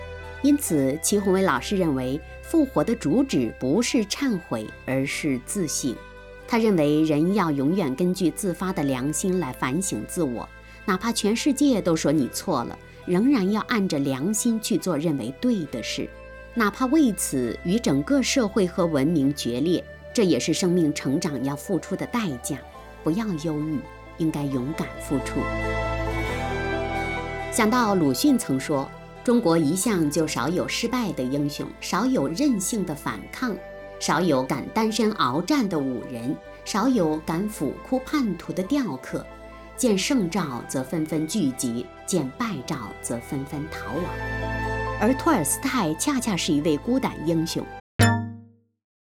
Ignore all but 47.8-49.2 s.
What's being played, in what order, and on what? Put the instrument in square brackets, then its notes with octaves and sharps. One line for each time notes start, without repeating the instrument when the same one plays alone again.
[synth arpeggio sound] G#2 A#3 A6